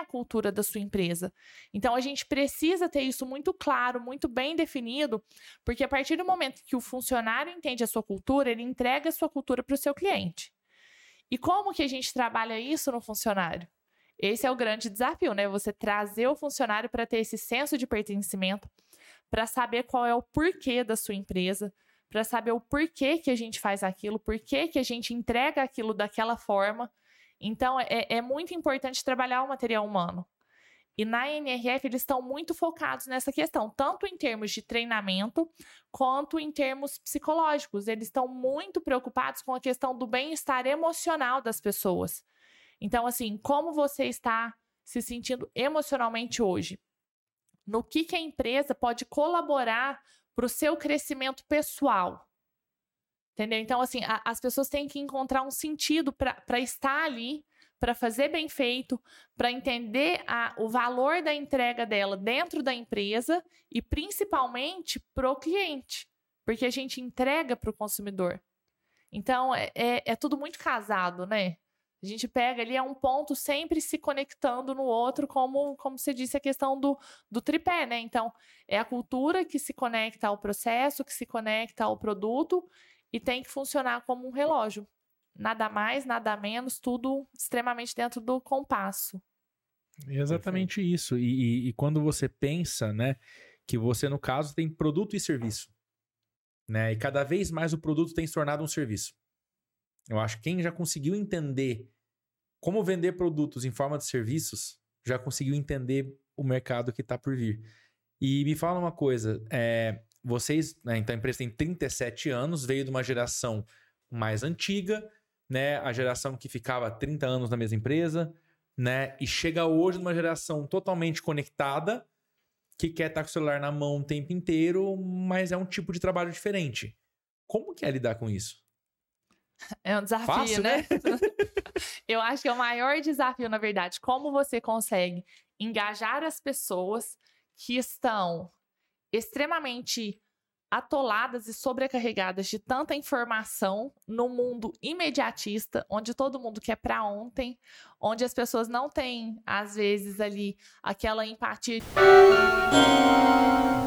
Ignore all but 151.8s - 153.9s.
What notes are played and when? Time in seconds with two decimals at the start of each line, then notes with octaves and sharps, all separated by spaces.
151.97 F#4 G4 D5 E5 F#5
152.32 A3 F6
152.72 A#3 C4 C#4 D#4 F#5 C6